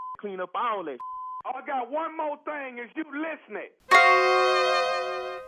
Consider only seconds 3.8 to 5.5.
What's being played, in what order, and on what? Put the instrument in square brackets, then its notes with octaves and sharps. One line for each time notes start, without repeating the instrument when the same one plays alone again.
[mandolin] F#4 F5 [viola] C5 D#5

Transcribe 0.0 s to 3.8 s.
clean up all that. I got one more thing. Is you listening?